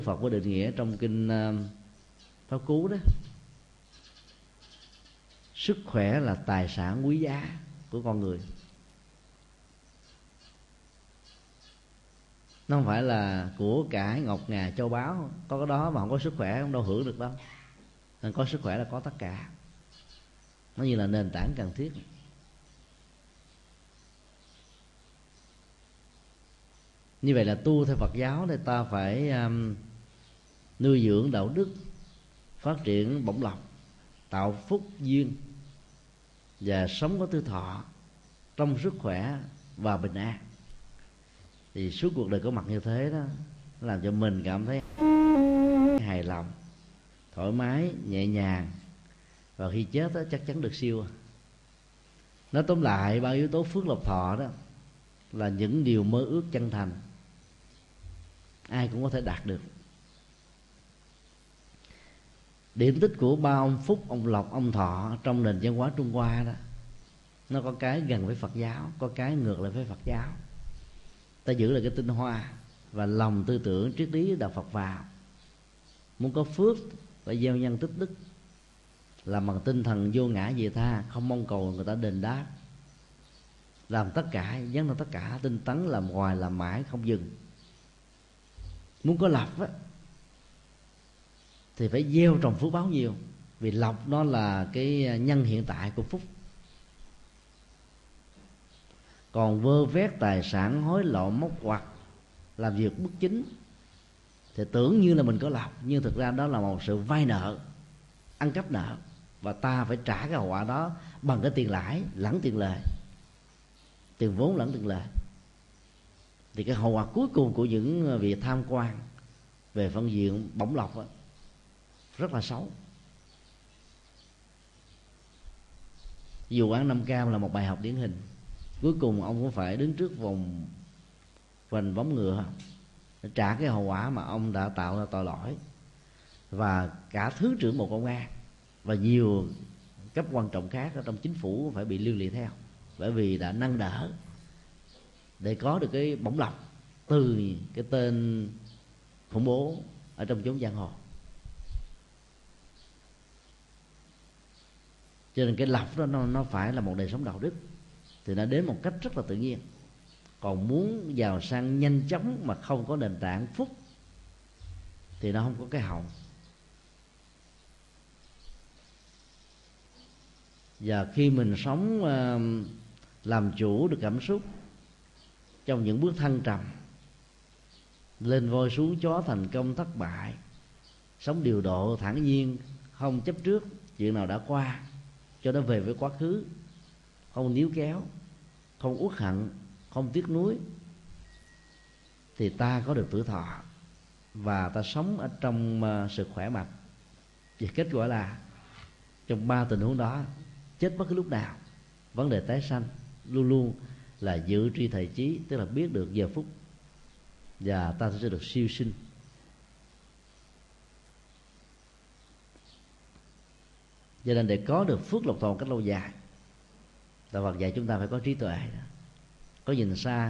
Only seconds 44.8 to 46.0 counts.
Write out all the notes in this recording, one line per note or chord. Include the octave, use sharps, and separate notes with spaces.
D#4
C#4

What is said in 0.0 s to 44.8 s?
phật có định nghĩa trong kinh ờ, pháp cú đó sức khỏe là tài sản quý giá của con người. Nó không phải là của cải ngọc ngà châu báu có cái đó mà không có sức khỏe không đâu hưởng được đâu. Nên có sức khỏe là có tất cả. Nó như là nền tảng cần thiết. Như vậy là tu theo Phật giáo thì ta phải um, nuôi dưỡng đạo đức phát triển bổng lộc tạo phúc duyên và sống có tư thọ trong sức khỏe và bình an. Thì suốt cuộc đời có mặt như thế đó làm cho mình cảm thấy